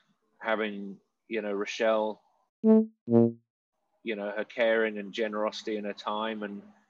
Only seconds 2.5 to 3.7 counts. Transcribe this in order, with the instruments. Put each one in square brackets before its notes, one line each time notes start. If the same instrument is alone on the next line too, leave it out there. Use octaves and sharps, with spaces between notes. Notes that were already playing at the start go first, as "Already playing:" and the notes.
[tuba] A3
A#2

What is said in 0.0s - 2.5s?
Having you know, Rashell,